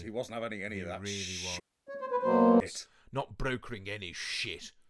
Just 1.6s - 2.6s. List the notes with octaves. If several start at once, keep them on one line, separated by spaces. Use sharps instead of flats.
C#5
C5
B4
B2 F#3 A#3 C5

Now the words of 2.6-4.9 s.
was. Not brokering any shit.